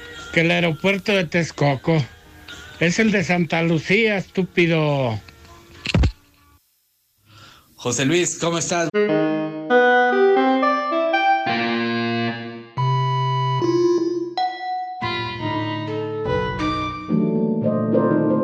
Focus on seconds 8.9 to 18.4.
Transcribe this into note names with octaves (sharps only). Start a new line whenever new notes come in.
G#3
D#3
B3
G4
C4
D5
E4
G5
A#3 F4
C3 B5
E4 F4
F#5
D1 G2 A#2 F4 B5
A2 D3 D#4
A4
F#1 B1 F#2 B4
D#4 D6
D#3 E3 F#3 G3 A3 D4
A#3
A#2 D3 A3 C5 D5 D#5
C4 E4 F4 A#4 C5 D5
D#3 D#4 A4
D3 A3 C5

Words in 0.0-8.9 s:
que el aeropuerto de Texcoco es el de Santa Lucía, estúpido. José Luis, ¿cómo estás?